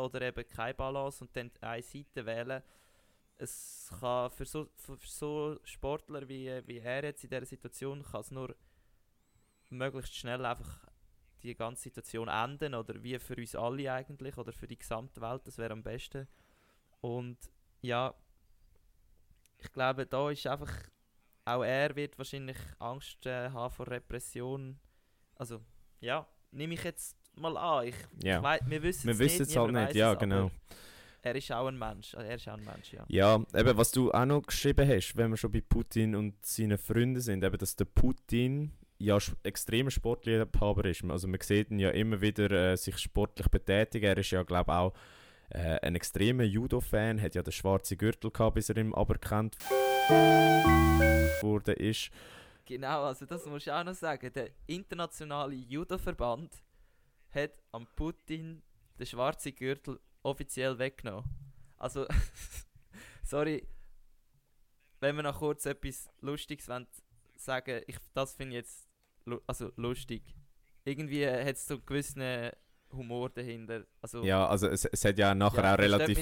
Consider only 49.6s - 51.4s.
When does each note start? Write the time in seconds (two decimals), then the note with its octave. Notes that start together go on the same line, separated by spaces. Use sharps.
49.71 G4 C5 G5
50.09 D#3 E4 A4 E5 F5
50.65 D#2 E4 C#6 B6
51.00 C#5 G6 C#7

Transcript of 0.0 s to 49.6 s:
oder eben keine Balance und dann eine Seite wählen. Es kann für so, für so Sportler wie, wie er jetzt in dieser Situation kann es nur möglichst schnell einfach die ganze Situation enden oder wie für uns alle eigentlich oder für die gesamte Welt, das wäre am besten. Und ja, ich glaube, da ist einfach, auch er wird wahrscheinlich Angst äh, haben vor Repression. Also, ja, nehme ich jetzt mal an. Ich, Ja. ich wei- wir wissen Wir es nicht, es halt nicht, weiss ja, es, genau. Er ist auch ein Mensch, also er ist auch ein Mensch, ja. Ja, eben, was du auch noch geschrieben hast, wenn wir schon bei Putin und seinen Freunden sind, eben, dass der Putin ja extremer Sportliebhaber ist. Also man sieht ihn ja immer wieder äh, sich sportlich betätigen. Er ist ja, glaube ich, auch äh, ein extremer Judo-Fan, hat ja den schwarzen Gürtel gehabt, bis er ihm aberkannt